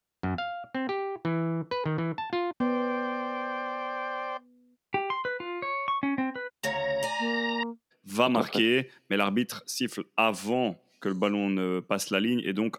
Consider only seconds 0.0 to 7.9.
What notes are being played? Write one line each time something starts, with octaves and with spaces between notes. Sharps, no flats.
F#2
F5
C4
G4
E3
B4
D#3
E3
A5
F4
B3 C5 D5 G5
G4
C6
B4
F4
C#5
C#6
C#4
C4
B4
D2 C#3 C#5 A#5
D5 G#5
A#3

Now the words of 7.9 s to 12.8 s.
va marquer, mais l'arbitre siffle avant que le ballon ne passe la ligne et donc